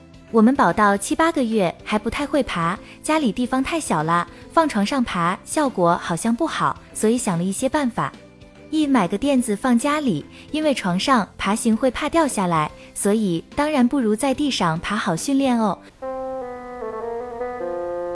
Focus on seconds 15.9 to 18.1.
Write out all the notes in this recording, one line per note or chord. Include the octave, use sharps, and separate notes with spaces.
C4
B3
A3
A3
A#3
B3
A#3
B3
F3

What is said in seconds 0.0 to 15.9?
我们宝到七八个月还不太会爬，家里地方太小了，放床上爬效果好像不好，所以想了一些办法。一买个垫子放家里，因为床上爬行会怕掉下来，所以当然不如在地上爬好训练哦。